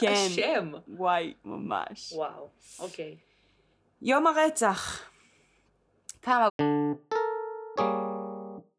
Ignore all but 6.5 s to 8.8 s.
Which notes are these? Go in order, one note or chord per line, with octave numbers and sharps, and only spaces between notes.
D3 D4
A4 A#4
G3 A#3 G#4 C#5